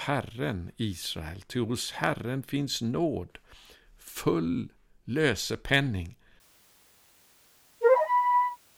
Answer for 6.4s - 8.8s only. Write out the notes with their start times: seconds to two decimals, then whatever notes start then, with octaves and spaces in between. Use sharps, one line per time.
7.82 A#4
7.87 C5
7.93 B5
7.99 D#5
8.04 B5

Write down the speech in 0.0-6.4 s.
Herren, Israel, ty hos Herren finns nåd, full lösepenning